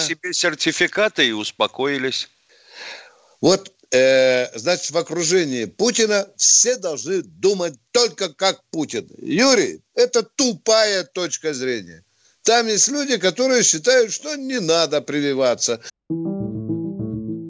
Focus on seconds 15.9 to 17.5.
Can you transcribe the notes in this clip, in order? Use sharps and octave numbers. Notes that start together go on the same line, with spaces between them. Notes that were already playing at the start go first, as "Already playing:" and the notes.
E3
G3
A2
A2
E3
G3
A2
A2
E3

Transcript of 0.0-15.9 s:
себе сертификаты и успокоились. Вот, э, значит, в окружении Путина все должны думать только как Путин. Юрий, это тупая точка зрения. Там есть люди, которые считают, что не надо прививаться.